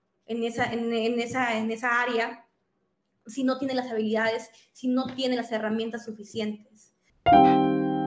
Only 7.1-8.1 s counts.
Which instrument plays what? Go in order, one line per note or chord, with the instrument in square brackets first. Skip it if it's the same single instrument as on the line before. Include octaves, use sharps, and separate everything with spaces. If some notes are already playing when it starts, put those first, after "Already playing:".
[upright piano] F5
D#3 G3 C4 G5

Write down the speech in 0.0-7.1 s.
en esa, en, esa, en esa área, si no tiene las habilidades, si no tiene las herramientas suficientes.